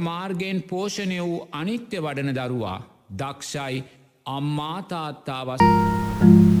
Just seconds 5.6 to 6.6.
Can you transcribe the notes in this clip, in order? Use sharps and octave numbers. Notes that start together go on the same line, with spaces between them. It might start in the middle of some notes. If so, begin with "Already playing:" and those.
Already playing: G#2 F3 G#3 F4 A#4
G#2 F3 G#3 F4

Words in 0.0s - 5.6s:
මාර්ගයෙන් පෝෂණය වූ අනිත්‍ය වඩන දරුවා. දක්ෂයි අම්මාතාත්තාවත්